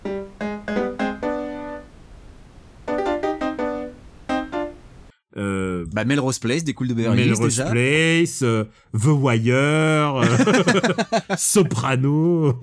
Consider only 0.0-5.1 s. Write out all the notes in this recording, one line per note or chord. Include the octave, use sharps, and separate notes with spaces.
G3
G#3
G#3
G3 B3
G#3 C4
B3 D4
B3 D4
G4
D4 F4
D#4 G4
C4 D#4
B3 D4
C4 D#4
D4 F4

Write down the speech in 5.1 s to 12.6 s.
euh, Bah Melrose Place découle de Beverly Hills Melrose déjà. Place, euh, The Wire, euh, Soprano.